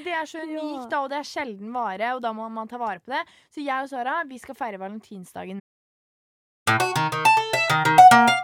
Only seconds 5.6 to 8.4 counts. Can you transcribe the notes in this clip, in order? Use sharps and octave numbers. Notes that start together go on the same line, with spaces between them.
A2
F#4
D#3
D#3
A5
A4
E5
D#3
D#3
F#5
A#3
F5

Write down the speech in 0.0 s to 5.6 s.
det er så unikt, da, og det er sjelden vare, og da må man ta vare på det. Så jeg og Sara vi skal feire valentinsdagen